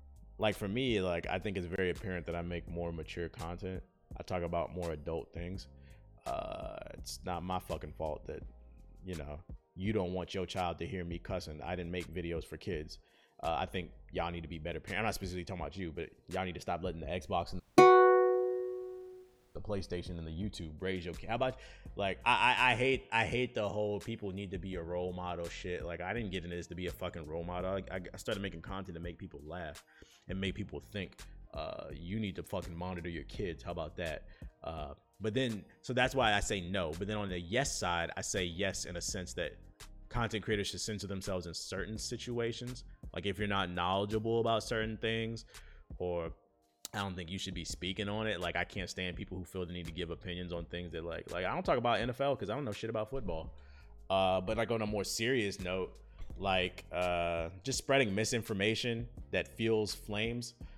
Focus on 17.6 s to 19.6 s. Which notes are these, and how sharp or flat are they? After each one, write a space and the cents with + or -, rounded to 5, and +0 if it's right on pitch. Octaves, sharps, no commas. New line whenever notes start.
F#4 +0 B4 +0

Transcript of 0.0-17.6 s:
like for me, like I think it's very apparent that I make more mature content. I talk about more adult things. Uh, it's not my fucking fault that, you know, you don't want your child to hear me cussing. I didn't make videos for kids. Uh, I think y'all need to be better parents. I'm not specifically talking about you, but y'all need to stop letting the Xbox and